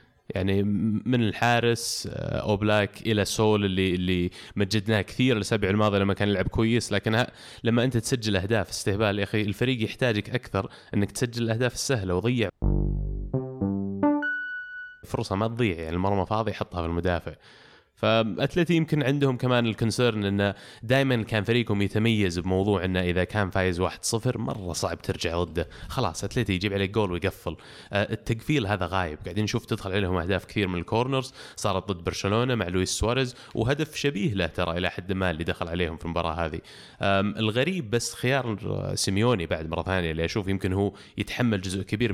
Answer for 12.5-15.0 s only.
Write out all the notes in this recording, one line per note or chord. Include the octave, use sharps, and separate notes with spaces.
G1
C3
G2
D4
F#6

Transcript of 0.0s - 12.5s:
يعني من الحارس آه، أوبلاك إلى ساول اللي اللي مجدناه كثير الأسابيع الماضية لما كان يلعب كويس. لكن لما أنت تسجل أهداف استهبال يا أخي الفريق يحتاجك أكثر إنك تسجل الاهداف السهله وضيع